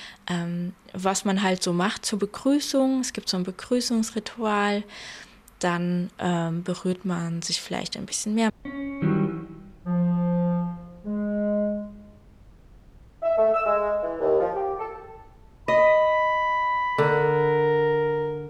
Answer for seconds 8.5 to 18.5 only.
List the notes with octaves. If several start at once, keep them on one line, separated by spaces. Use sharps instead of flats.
C#4
D#3 E3 F#3 G3
F3
G#3
E5
A3
E6
G#3
E3
D#2
F3
G4
A4
D#5 B5
D3 A#4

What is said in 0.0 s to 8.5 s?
Ähm, was man halt so macht zur Begrüßung. Es gibt so ein Begrüßungsritual. Dann ähm, berührt man sich vielleicht ein bisschen mehr.